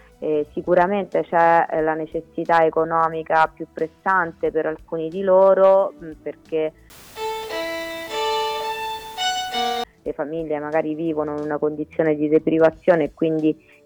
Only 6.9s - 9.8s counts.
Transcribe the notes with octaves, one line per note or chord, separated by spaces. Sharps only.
A4
E4
A4 D5
A5
F#5 F#6
A#3 F#5